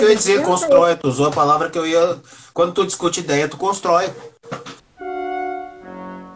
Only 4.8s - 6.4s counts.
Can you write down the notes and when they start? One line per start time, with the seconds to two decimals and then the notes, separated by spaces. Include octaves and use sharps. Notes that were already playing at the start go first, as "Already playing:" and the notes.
5.00 D4 F#4 F5 F#5
5.81 F#1 F#3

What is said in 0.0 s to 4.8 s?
que eu ia dizer, constrói. Tu usou a palavra que eu ia. Quando tu discute ideia, tu constrói.